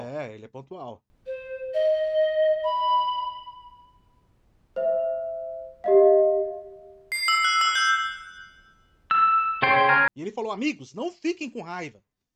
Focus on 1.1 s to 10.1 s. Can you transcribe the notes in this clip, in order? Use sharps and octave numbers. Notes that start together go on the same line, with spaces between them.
C5
D#5
B5
C5 E5
G4 D#5 F5
C7
E6
F#6
E6
G6
E6
C#3 C5 C#5 G5 C6
G#5 A#5 F6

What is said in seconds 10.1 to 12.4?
E ele falou, amigos, não fiquem com raiva.